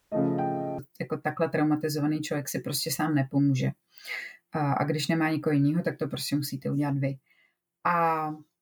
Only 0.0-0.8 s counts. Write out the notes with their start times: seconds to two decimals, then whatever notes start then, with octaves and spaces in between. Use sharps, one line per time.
0.12 C#3 F3 A3 D#5
0.38 G5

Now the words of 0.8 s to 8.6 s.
jako takhle traumatizovaný člověk si prostě sám nepomůže. Uh, a když nemá nikoho jiného, tak to prostě musíte udělat vy. A